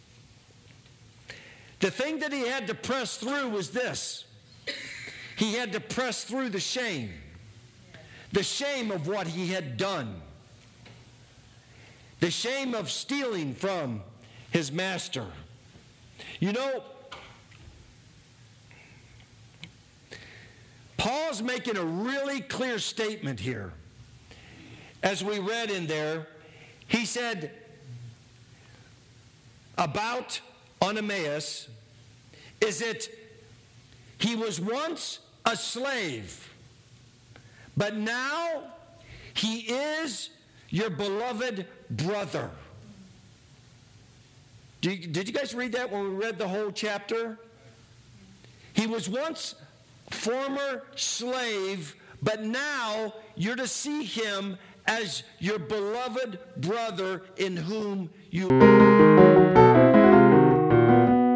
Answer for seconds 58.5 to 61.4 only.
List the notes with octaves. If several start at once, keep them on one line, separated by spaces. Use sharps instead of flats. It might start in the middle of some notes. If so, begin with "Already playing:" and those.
Already playing: C3
G#3 A#4
G#3
D#3
F#3
F#3
B2 A4
C4 E4
G#3 E4
F#4
C3 F4
D#3 F#4
D#3
A#2
B3
B3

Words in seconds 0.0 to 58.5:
The thing that he had to press through was this he had to press through the shame, the shame of what he had done, the shame of stealing from his master. You know, Paul's making a really clear statement here. As we read in there, he said about Onesimus is that he was once a slave, but now he is your beloved brother. Did you guys read that when we read the whole chapter? He was once former slave, but now you're to see him as your beloved brother in whom you